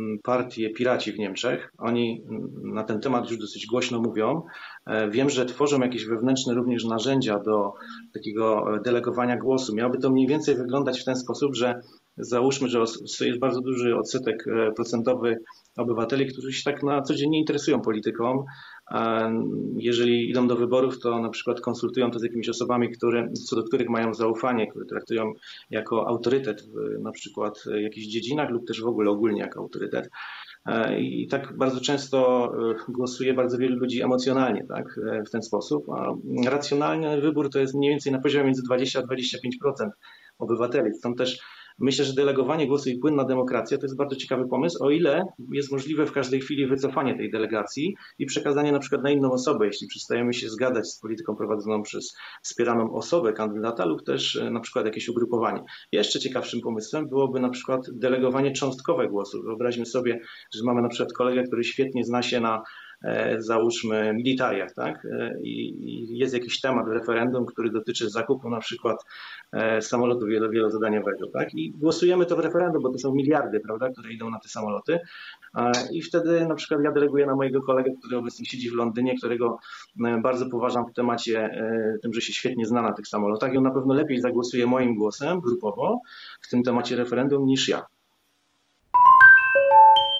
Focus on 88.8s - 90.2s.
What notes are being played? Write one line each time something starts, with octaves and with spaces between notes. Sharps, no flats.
B5
C6
G6
E7
C#5
A5
G7